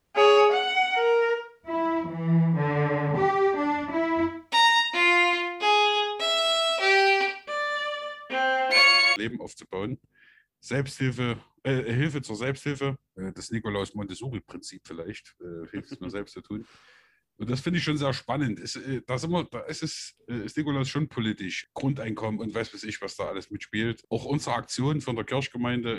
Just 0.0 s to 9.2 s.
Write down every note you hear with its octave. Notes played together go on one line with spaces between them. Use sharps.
G#4 C#5
F#5
A#4
E4
E3
D3
G4
D4
E4
A#5
F4
G#4
E5
G4
D5
C4
F4 C#5 C#7